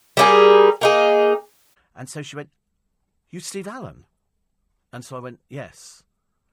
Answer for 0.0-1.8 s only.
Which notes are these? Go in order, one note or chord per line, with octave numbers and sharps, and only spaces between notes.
G3 A#3 D#4 G#4
A#3 D#4 G#4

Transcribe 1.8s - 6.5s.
And so she went, You Steve Allen? And so I went, Yes.